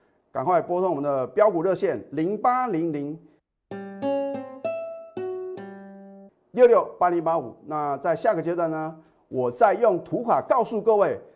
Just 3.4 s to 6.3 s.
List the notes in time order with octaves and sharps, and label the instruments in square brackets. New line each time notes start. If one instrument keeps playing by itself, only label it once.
[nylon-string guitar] G3
C#4
C4
E5
F#4
G3